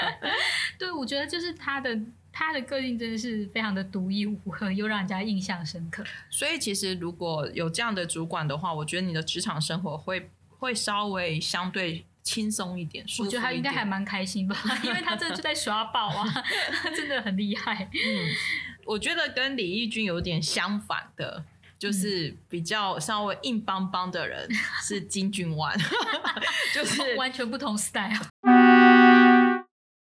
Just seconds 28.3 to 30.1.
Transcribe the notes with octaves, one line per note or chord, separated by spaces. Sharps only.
B3 F#4 G4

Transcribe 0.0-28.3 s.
对，我觉得就是他的他的个性真的是非常的独一无二，又让人家印象深刻。所以其实如果有这样的主管的话，我觉得你的职场生活会会稍微相对。轻松一点，我觉得他应该还蛮开心吧， 因为他真的就在刷爆啊，真的很厉害。嗯，我觉得跟李义军有点相反的。就是比较稍微硬邦邦的人是金俊湾，就是完全不同 style。